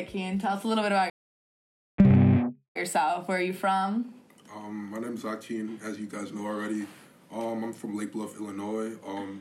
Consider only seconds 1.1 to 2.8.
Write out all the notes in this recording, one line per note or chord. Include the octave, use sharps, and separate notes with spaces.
G2 C3 G3 B3